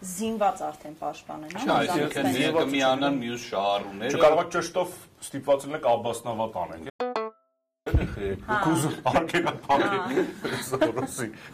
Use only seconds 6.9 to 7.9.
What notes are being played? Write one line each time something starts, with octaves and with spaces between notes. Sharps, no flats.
B3
A3